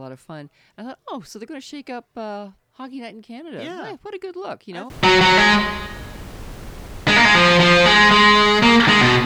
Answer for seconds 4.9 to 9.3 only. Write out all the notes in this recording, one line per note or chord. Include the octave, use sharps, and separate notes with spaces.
F#3
F#3
G#3
G#3
A#3
G#3
F3
F3
G#3
G#3
A#3
G#3
B2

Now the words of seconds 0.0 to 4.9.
a lot of fun. I thought, oh, so they're going to shake up uh, Hockey Night in Canada. Yeah. Hey, what a good look, you know.